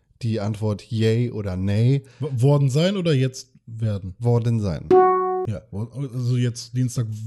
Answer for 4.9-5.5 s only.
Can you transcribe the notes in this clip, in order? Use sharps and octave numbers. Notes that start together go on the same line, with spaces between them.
F#4